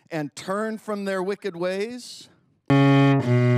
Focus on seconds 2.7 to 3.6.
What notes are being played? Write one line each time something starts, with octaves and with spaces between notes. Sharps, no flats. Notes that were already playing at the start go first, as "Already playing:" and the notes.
Already playing: C#3
B2